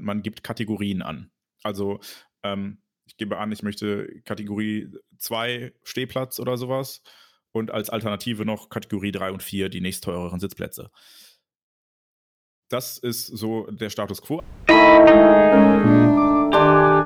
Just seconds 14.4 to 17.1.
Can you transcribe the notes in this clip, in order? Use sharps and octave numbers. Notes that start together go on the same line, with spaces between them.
D#3 A3 E4 D#5 B5
G#3 D#4 G#4
G#3 C#4 A#4
A#2 D4
D6
D#3 D4 G4 G#5 C6